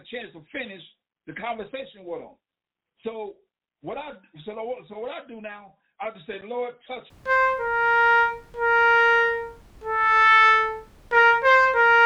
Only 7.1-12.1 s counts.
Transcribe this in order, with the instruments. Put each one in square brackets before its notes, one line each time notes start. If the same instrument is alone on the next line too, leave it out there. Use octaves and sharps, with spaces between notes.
[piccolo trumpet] C5
A#4
A#4
A4
A#4
C5
A#4